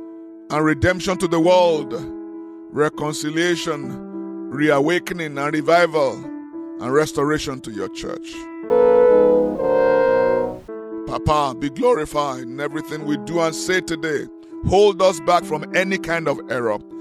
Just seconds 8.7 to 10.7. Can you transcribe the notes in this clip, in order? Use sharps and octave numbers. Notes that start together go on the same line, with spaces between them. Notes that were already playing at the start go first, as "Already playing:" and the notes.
Already playing: F3 A#3 C#4 A4 B4
F3 G#3 B3 D#4
D3 F#3 A3 D4 A#4 C5
B2 F#3 B3 D#4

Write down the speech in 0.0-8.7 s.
and redemption to the world, reconciliation, reawakening and revival, and restoration to your church.